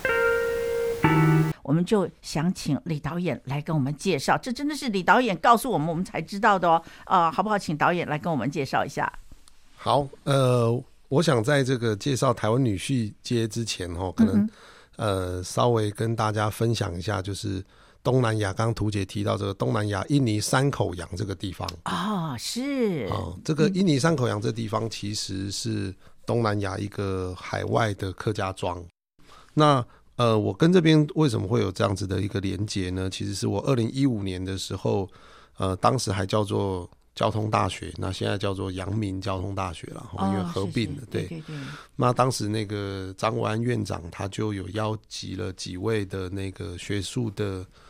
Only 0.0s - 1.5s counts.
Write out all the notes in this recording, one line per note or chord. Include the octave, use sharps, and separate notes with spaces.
A#4 C5
D#3 D#4 E4 F#4 G4 A5